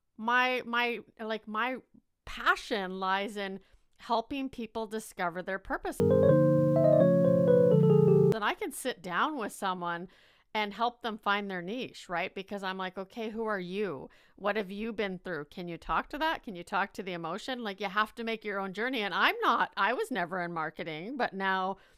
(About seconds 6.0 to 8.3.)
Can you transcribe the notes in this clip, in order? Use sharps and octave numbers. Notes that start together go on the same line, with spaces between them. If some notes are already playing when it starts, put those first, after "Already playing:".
Already playing: G2 D#3 G3 B3 D4 G#4 A#4
C5
C#5
D3 F3 A#3 D#4 C5
E5
D#5
D5
C#3 F3 A3 C#4 F4 C#5
C5
B4
D3 F3 G#3 A4
A4
G#4
G4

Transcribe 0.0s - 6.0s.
my, my, like, my passion lies in helping people discover their purpose.